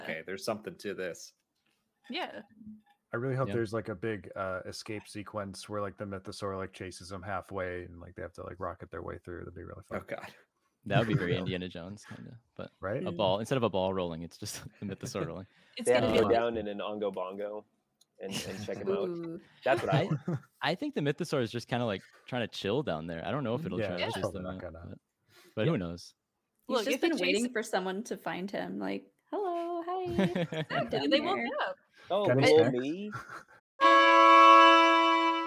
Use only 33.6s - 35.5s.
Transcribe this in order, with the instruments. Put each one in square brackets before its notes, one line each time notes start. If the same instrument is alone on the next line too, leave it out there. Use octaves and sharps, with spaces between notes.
[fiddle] E4 [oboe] C#5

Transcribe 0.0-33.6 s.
okay, there's something to this. Yeah. I really hope Yeah. there's like a big uh, escape sequence where like the mythosaur like chases them halfway and like they have to like rocket their way through. That'd be really fun, Oh God. That would be very Indiana Jones kind of, but right? a ball instead of a ball rolling, it's just the mythosaur rolling. It's They have gonna to go like, down in an ongo bongo and, and check him out. That's what I I. I think the mythosaur is just kind of like trying to chill down there. I don't know if it'll Yeah, try to chase them out, gonna. but, but who knows? He's Look, just if they been waiting for someone to find him. Like, hello, hi. I'm they will here." Up. Oh, Got any me.